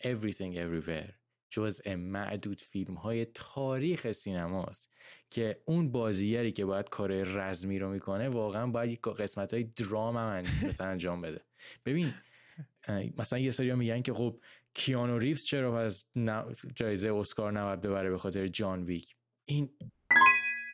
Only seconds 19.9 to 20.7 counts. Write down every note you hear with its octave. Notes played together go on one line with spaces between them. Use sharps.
B6
G#6
C6
D#7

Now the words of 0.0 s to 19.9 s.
Everything Everywhere. جزء معدود فیلم های تاریخ سینماست که اون بازیگری که باید کار رزمی رو می‌کنه واقعا باید یک قسمت های درام هم مثلا انجام بده. ببین مثلا یه سری میگن که خب کیانو ریفز چرا از جایزه اسکار نباید ببره به خاطر جان ویک؟ این